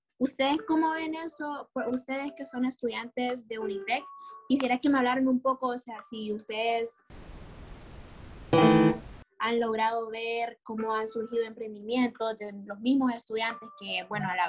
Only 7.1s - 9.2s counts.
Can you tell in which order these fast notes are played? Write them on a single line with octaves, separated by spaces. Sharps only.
E3 D#3 A3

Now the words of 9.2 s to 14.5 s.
han logrado ver cómo han surgido emprendimientos de los mismos estudiantes que, bueno, a la